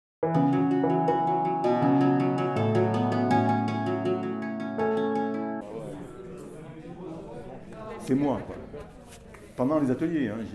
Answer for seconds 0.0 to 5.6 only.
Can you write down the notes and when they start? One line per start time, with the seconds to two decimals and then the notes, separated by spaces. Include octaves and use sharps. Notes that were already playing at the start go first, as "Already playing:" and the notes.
0.23 E3
0.34 C#3 B3
0.53 F#3
0.58 C#3
0.71 F#4
0.83 E3
0.90 F#3
1.08 E3 F#4
1.27 F#3
1.45 F#3
1.64 B2
1.82 C#3 F#3
2.01 F#3
2.20 F#3
2.38 F#3
2.56 A2 A4
2.75 F#3
2.94 B3
3.12 B3
3.30 A2 C#4
3.49 C#4
3.68 C#4
3.86 F#3
4.05 F#3
4.23 F#3
4.42 C#4
4.60 C#4
4.78 A3 C#4
4.97 C#4
5.15 C#4
5.34 E4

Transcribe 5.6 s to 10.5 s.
C'est moi. Pendant les ateliers, hein,